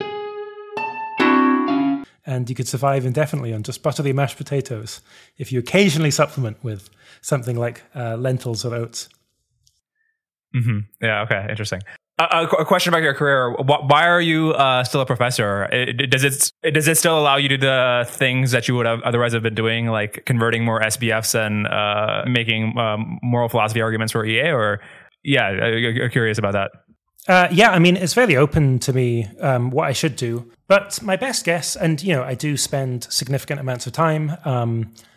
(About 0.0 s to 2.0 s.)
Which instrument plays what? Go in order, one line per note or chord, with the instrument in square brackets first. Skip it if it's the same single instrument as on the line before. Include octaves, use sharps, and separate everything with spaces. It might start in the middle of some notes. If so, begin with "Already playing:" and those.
[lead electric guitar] G#4
[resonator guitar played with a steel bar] A5
[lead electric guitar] C4 [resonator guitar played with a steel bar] D4 E4 F#4
[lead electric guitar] C#4 F5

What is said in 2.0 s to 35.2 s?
and you could survive indefinitely on just buttery mashed potatoes if you occasionally supplement with something like uh, lentils or oats. Mm-hmm. Yeah. Okay. Interesting. Uh, a question about your career: Why are you uh, still a professor? Does it does it still allow you to do the things that you would have otherwise have been doing, like converting more SBFs and uh, making um, moral philosophy arguments for EA? Or yeah, curious about that. Uh, yeah, I mean, it's fairly open to me um, what I should do. But my best guess, and you know, I do spend significant amounts of time um,